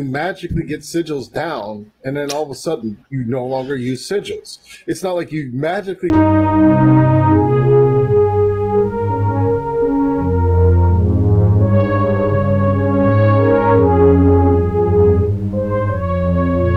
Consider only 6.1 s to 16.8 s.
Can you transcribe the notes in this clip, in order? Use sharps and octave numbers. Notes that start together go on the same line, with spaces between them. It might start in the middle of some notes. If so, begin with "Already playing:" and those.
Already playing: G2 D#4
G2
C3
C3
A#2 G#4
A#2
G2
G2
G#2 A#4
C#4
C#3
C#4
F2
F2
G#2
G#2
G2 C#5
G2
C#3
C#4
G#2 C#5
C#4 A#4
F2 G#4
F2
G2
G2
G#2
G#2 C5
F2 C#5
F2 C#5
A#2 C#5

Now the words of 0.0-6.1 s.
magically get sigils down and then all of a sudden you no longer use sigils. It's not like you magically